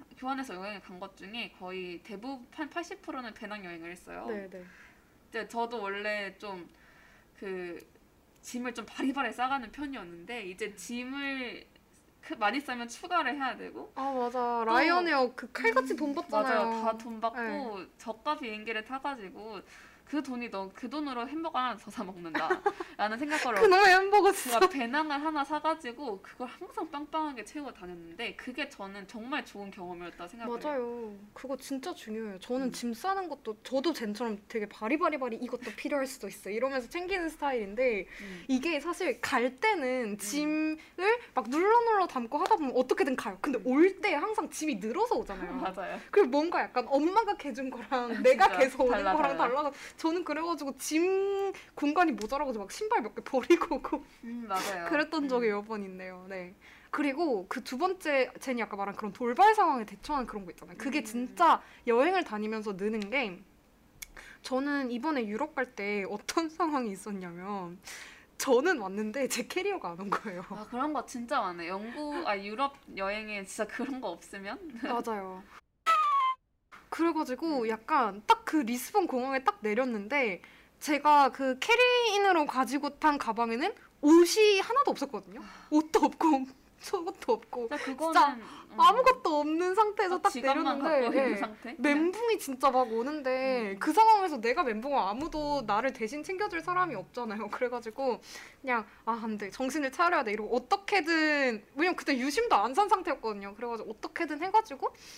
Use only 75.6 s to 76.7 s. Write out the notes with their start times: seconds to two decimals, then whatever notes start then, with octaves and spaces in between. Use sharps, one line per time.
75.87 E6
75.95 D#6
76.03 D6
76.12 C#6
76.20 C6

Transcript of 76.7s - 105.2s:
그래가지고 약간 딱 그 리스본 공항에 딱 내렸는데 제가 그 캐리인으로 가지고 탄 가방에는 옷이 하나도 없었거든요. 옷도 없고 속옷도 없고 진짜 그거는 진짜 아무것도 없는 상태에서 딱 지갑만 갖고 내렸는데 예. 상태. 멘붕이 진짜 막 오는데 음. 그 상황에서 내가 멘붕을 아무도 나를 대신 챙겨줄 사람이 없잖아요. 그래가지고 그냥 아 안돼 정신을 차려야 돼 이러고 어떻게든 왜냐면 그때 유심도 안 산 상태였거든요. 그래가지고 어떻게든 해가지고